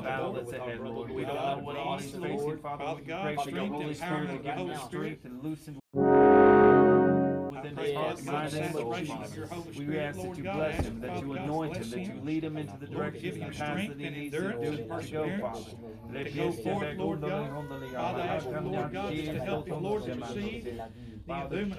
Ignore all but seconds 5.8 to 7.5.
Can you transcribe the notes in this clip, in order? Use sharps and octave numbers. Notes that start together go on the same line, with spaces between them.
F#2 C#3 G#3 D#4 F#4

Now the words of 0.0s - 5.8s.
battle border that's ahead, Lord. We Lord. don't know what Father he's God, facing, Lord. Father. Father We God, pray for your Holy Spirit to give him the strength and loosen